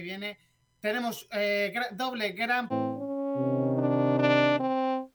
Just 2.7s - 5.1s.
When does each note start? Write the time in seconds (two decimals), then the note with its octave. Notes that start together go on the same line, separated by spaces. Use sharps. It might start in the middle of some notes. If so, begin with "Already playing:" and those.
Already playing: A2 E3 C4
2.97 C#4
3.37 C3 D#3
3.77 D4
4.19 D4
4.59 C4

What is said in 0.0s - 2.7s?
viene tenemos eh, doble gran